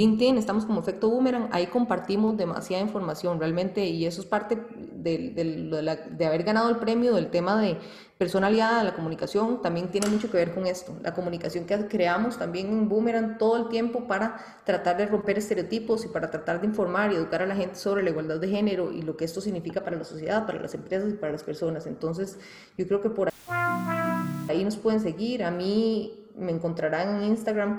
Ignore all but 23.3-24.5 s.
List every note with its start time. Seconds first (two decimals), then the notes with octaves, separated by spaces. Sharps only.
23.49 A#2 F4
23.67 F#3 B3 D#4
23.85 A#2 E4
24.03 F#3 B3 D#4
24.21 D3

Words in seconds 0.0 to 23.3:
LinkedIn estamos como Efecto Boomerang, ahí compartimos demasiada información realmente y eso es parte de, de, haber ganado el premio del tema de personalidad, la comunicación, también tiene mucho que ver con esto. La comunicación que creamos también en Boomerang todo el tiempo para tratar de romper estereotipos y para tratar de informar y educar a la gente sobre la igualdad de género y lo que esto significa para la sociedad, para las empresas y para las personas. Entonces yo creo que por